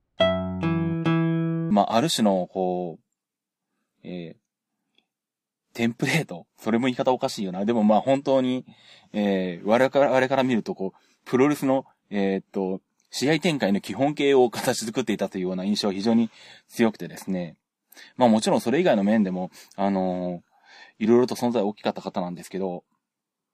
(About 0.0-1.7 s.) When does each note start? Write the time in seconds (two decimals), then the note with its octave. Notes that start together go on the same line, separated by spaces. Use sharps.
0.20 F#2 E5
0.63 E3
1.06 E3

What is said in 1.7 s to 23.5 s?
まあ、ある種の、こう、えー、テンプレート？それも言い方おかしいよな。でもまあ本当に、えー、我々から我から見るとこう、プロレスの、えーっと、試合展開の基本形を形作っていたというような印象が非常に強くてですね。まあもちろんそれ以外の面でも、あのーいろいろと存在大きかった方なんですけど、